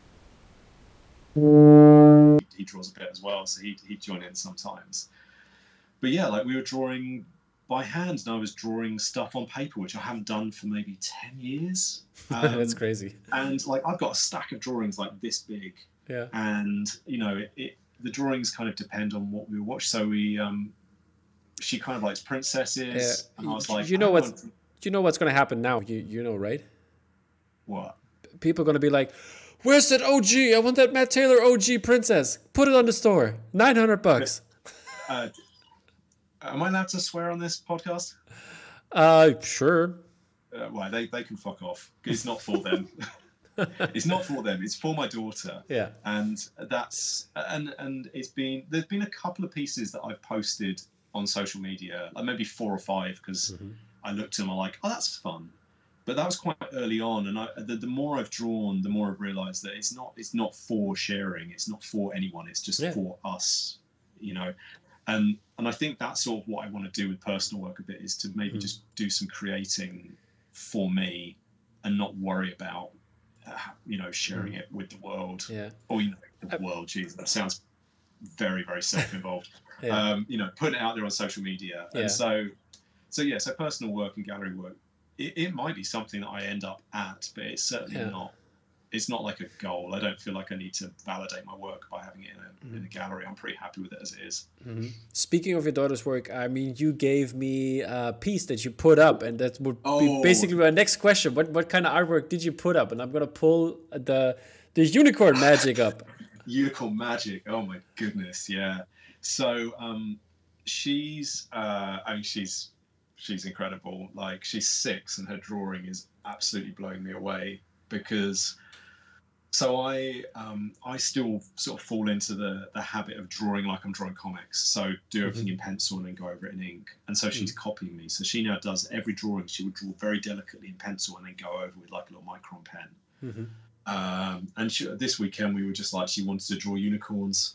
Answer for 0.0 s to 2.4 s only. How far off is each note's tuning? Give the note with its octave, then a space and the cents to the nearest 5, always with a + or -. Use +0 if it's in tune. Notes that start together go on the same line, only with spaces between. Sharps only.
D3 +30